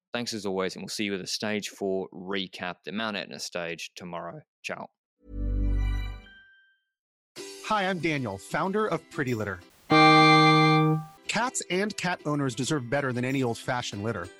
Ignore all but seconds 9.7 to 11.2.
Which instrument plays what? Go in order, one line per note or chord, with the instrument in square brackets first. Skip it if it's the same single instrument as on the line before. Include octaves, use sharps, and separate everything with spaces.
[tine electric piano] D#3 [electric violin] G5 C7 [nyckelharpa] D6